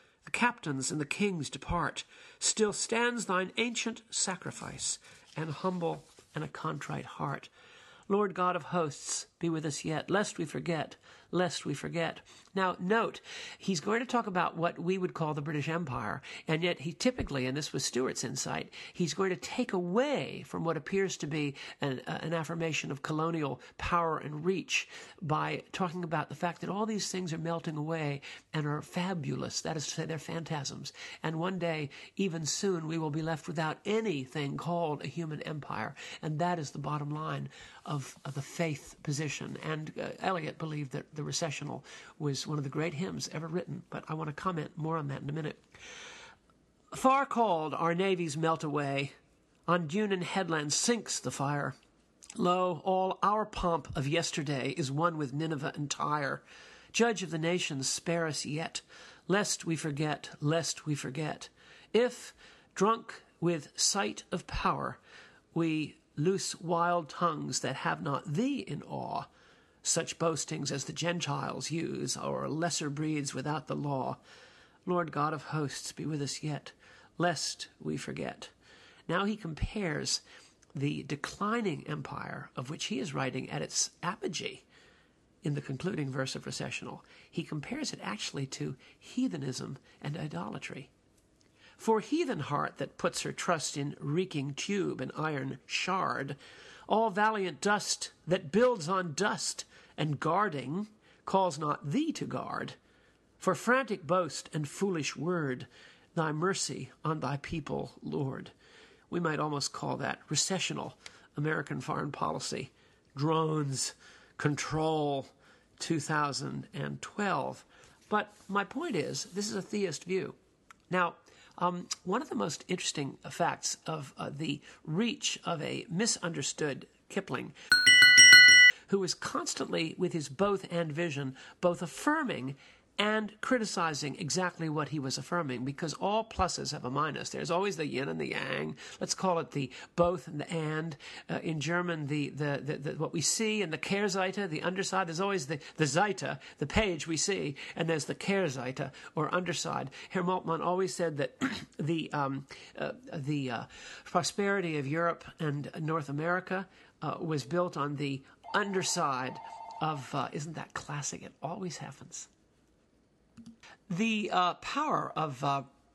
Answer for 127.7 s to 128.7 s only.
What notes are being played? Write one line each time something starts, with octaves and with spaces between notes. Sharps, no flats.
F#6
B6 F#7
F#6
B6 F#7
F#6
B6 F#7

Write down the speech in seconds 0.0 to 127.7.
the captains and the kings depart, still stands thine ancient sacrifice, and humble and a contrite heart. Lord God of hosts, be with us yet, lest we forget, lest we forget. Now, note, he's going to talk about what we would call the British Empire, and yet he typically, and this was Stuart's insight, he's going to take away from what appears to be an, uh, an affirmation of colonial power and reach by talking about the fact that all these things are melting away and are fabulous. That is to say, they're phantasms. And one day, even soon, we will be left without anything called a human empire. And that is the bottom line of, of the faith position. And uh, Eliot believed that the recessional was one of the great hymns ever written, but I want to comment more on that in a minute. Far called, our navies melt away. On dune and headland sinks the fire. Lo, all our pomp of yesterday is one with Nineveh and Tyre. Judge of the nations, spare us yet, lest we forget, lest we forget. If, drunk with sight of power, we loose wild tongues that have not thee in awe, such boastings as the Gentiles use, or lesser breeds without the law. Lord God of hosts, be with us yet, lest we forget. Now he compares the declining empire of which he is writing at its apogee in the concluding verse of Recessional. He compares it actually to heathenism and idolatry. For heathen heart that puts her trust in reeking tube and iron shard, all valiant dust that builds on dust, and guarding calls not thee to guard. For frantic boast and foolish word, thy mercy on thy people, Lord. We might almost call that recessional American foreign policy. Drones, control, 2012. But my point is, this is a theist view. Now, um, one of the most interesting facts of uh, the reach of a misunderstood Kipling,